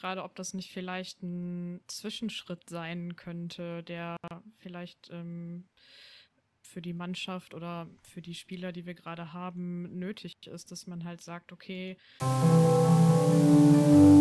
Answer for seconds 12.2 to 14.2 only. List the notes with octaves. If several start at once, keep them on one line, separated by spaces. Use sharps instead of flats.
C3
E3 A3
C3
E3 A3
D3
G3 D4
D3
G3 D4
G2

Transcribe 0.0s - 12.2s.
gerade, ob das nicht vielleicht ein Zwischenschritt sein könnte, der vielleicht ähm, für die Mannschaft oder für die Spieler, die wir gerade haben, nötig ist, dass man halt sagt, okay,